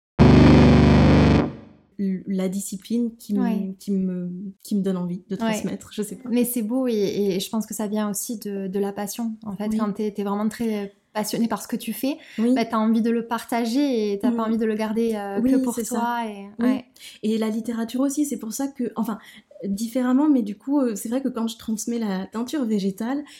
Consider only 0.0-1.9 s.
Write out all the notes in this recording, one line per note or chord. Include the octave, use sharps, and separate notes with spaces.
D2 G2 B2